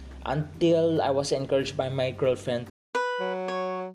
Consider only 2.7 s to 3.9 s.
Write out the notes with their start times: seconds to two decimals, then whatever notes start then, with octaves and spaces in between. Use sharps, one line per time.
2.95 B4
3.20 F#3
3.48 C#5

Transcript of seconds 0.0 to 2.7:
until I was encouraged by my girlfriend